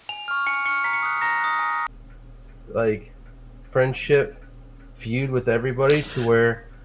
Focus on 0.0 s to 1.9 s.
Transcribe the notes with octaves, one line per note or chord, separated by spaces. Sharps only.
G#5 F7
C#6 F6
G#5 C#7
C#6 F6 C#7
A#5 B6
C#7
D#6 F#6
A#5 A#6
D#6 F#6
G#5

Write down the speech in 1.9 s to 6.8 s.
like friendship feud with everybody to where